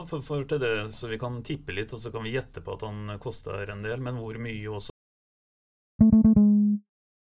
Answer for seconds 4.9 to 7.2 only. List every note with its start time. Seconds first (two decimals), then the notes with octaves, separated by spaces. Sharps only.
6.01 A3
6.13 A3
6.24 A3
6.36 G#3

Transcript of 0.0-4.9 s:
For, for, til det, så Vi kan tippe litt, og så kan vi gjette på at han koster en del, men hvor mye osv.